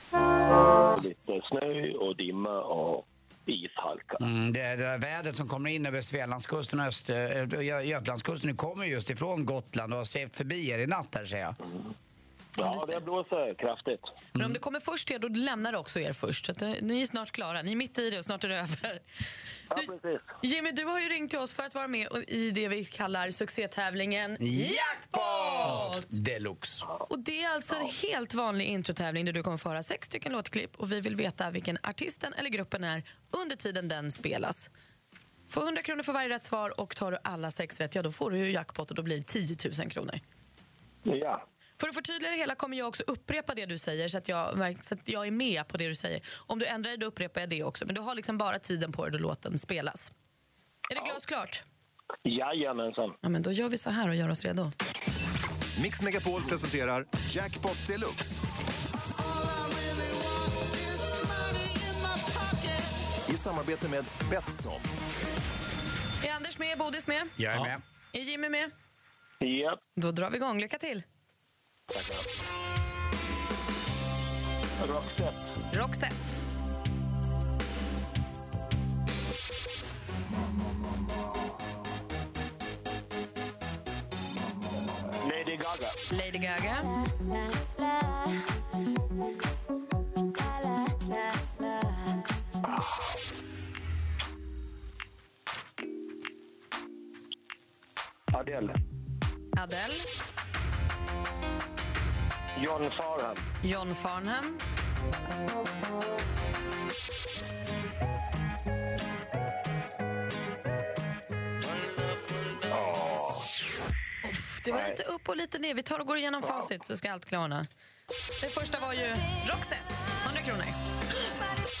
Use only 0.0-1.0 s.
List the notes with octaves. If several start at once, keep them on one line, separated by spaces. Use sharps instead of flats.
D2 F4
F3 A3